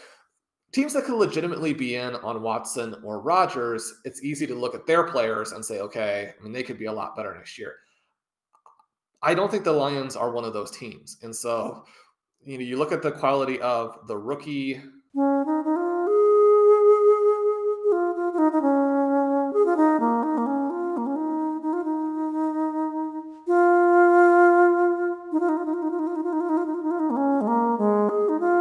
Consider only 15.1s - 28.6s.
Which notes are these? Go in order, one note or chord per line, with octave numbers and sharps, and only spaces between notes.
C#4
D#4
D#4
F4
G#4
G#4
F4
F4
F4
D#4
D#4
C#4
G#4
F4
D#4
A#3
D#4
A#3
C#4
F4
A#3
C#4
D#4
D#4
F4
D#4
F4
D#4
F4
D#4
F4
D#4
F4
D#4
F4
D#4
F4
D#4
F4
D#4
F4
D#4
F4
D#4
F4
D#4
F4
D#4
A#3
C#4
G#3
A#3
G#3
G#4
D#4
F4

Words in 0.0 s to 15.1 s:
teams that can legitimately be in on Watson or Rodgers, it's easy to look at their players and say, okay, I mean, they could be a lot better next year. I don't think the Lions are one of those teams. And so, you know, you look at the quality of the rookie